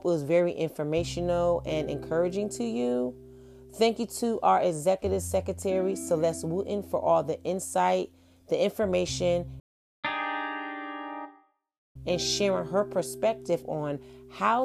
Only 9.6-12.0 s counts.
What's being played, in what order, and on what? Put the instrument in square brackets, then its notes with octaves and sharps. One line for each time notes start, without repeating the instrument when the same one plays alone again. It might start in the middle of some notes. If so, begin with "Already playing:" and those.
[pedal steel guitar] D4 D#4 G4 G#4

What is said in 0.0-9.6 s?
it was very informational and encouraging to you. Thank you to our Executive Secretary, Celeste Wooten, for all the insight, the information,